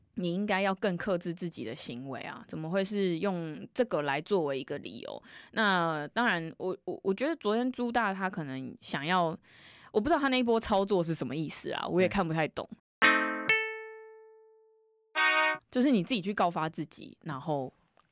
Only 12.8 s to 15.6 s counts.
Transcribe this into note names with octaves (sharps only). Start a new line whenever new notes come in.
A3 C4 D#4
A4
D#4 F#4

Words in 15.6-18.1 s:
就是你自己去告发自己，然后